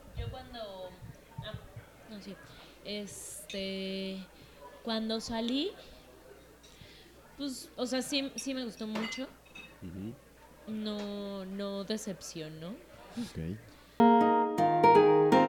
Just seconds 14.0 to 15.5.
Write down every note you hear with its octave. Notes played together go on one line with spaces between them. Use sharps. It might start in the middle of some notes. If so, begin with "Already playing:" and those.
Already playing: A#3 G#4
D#4
D#3 F4
A#4
D#3 G#4
C4 F4 A#4